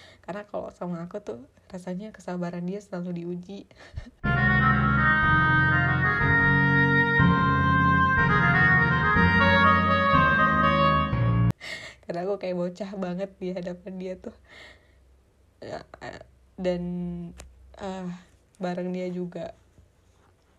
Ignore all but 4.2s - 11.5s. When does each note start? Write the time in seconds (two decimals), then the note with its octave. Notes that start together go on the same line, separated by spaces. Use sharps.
4.24 C#2 C3 D#3 G#3 F4
4.36 F#4
4.48 F#4
4.61 C4
4.73 C#4
4.97 D#4
5.22 F1 F2 D#3
5.71 F4
5.87 F#4
6.04 G#4
6.20 F#1 F#2 C#3 F#3 A#4
7.19 F2 C#3 F3 G#3 C5
8.17 F1 D#2 C#3 A#4
8.29 G#4
8.41 F4
8.53 F#4
8.79 A#4
8.91 C5
9.03 G#4
9.15 F#2 F3 G#3 C4 A#4
9.40 C#5
9.64 D#5
9.89 C#5
10.08 C#5
10.13 D#2 D#3 G#3 C4 C5
10.38 D#5
10.62 C#5
11.12 A#1 A#2 F3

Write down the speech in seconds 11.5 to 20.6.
Karena aku kayak bocah banget di hadapan dia tuh. Ya, dan uh, bareng dia juga